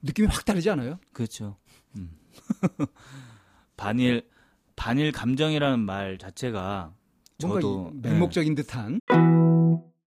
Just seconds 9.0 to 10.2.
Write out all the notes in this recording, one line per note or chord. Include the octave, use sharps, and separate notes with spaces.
E3 B3 F#4 B4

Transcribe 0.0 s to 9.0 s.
느낌이 확 다르지 않아요? 그렇죠. 음. 반일 반일 감정이라는 말 자체가 저도 이 맹목적인 듯한.